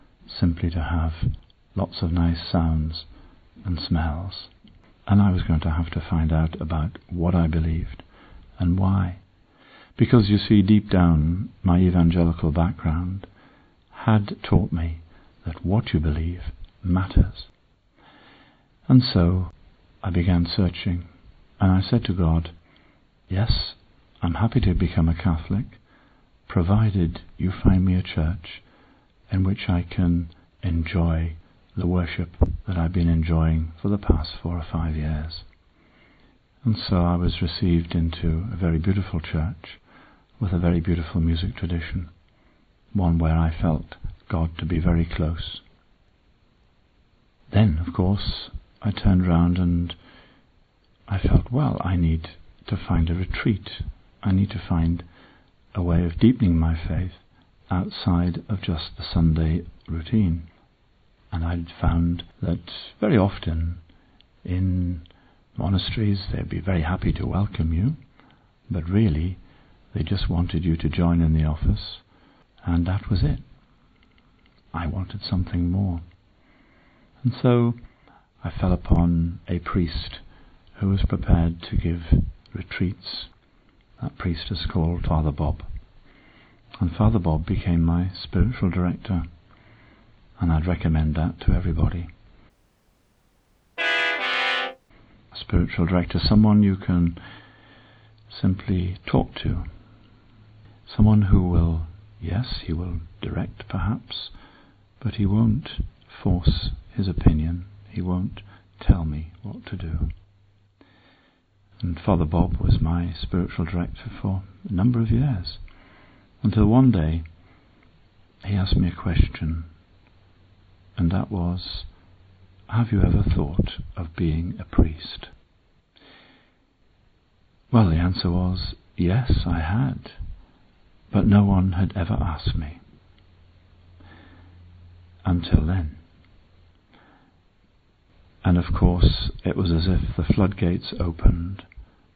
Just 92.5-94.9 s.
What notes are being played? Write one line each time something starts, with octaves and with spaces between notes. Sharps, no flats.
E3 D4 E4 F4 G#4 B4
B2 F3 G3 B3 C4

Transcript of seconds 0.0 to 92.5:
simply to have lots of nice sounds and smells. And I was going to have to find out about what I believed and why. Because you see, deep down, my evangelical background had taught me that what you believe matters. And so I began searching, and I said to God, Yes, I'm happy to become a Catholic, provided you find me a church in which I can enjoy the worship that I've been enjoying for the past four or five years. And so I was received into a very beautiful church with a very beautiful music tradition, one where I felt God to be very close. Then, of course, I turned round and I felt, well, I need to find a retreat. I need to find a way of deepening my faith outside of just the Sunday routine. And I'd found that very often in monasteries they'd be very happy to welcome you, but really they just wanted you to join in the office, and that was it. I wanted something more. And so I fell upon a priest who was prepared to give retreats. That priest is called Father Bob. And Father Bob became my spiritual director. And I'd recommend that to everybody.